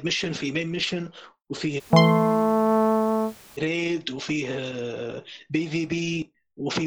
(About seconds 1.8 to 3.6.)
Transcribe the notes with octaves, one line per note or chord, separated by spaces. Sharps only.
E3 A3 C6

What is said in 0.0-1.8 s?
mission في main mission وفي